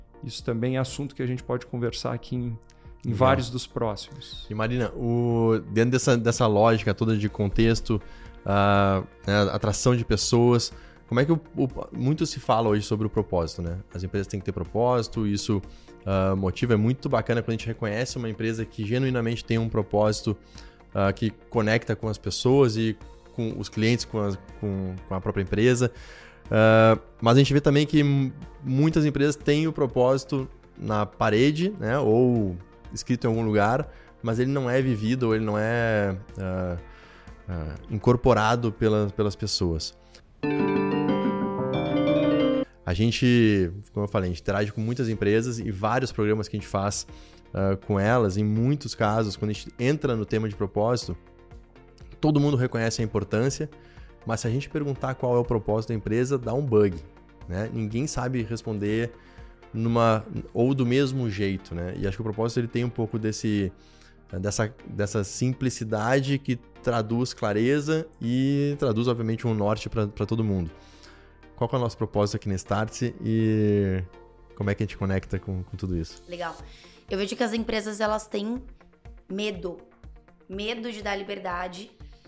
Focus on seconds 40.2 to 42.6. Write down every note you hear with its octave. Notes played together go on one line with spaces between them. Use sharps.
D3 A4
G4
G3 A4
G4
G3 A4
D3 A#4
G3 C5
G3
G3
C3
D#2 D5
D5
D4
C5
D#3 D5
D#5
D4 C5
A#4
C4 C5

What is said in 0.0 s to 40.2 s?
isso também é assunto que a gente pode conversar aqui em, em vários dos próximos. E Marina, o, dentro dessa, dessa lógica toda de contexto, uh, né, atração de pessoas, como é que o, o, muito se fala hoje sobre o propósito, né? As empresas têm que ter propósito, isso uh, motiva, é muito bacana quando a gente reconhece uma empresa que genuinamente tem um propósito uh, que conecta com as pessoas e com os clientes, com a, com, com a própria empresa. Uh, mas a gente vê também que muitas empresas têm o propósito na parede, né, ou escrito em algum lugar, mas ele não é vivido ou ele não é incorporado pelas, pelas pessoas.